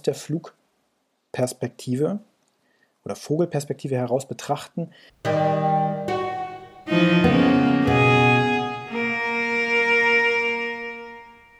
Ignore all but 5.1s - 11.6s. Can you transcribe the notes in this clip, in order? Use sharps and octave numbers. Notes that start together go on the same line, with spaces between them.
D#3 G3
F#4
E3 F3 D#4
C#3 A#3 B3
B2 G#4
A#3 A#4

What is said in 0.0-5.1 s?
der Flugperspektive oder Vogelperspektive heraus betrachten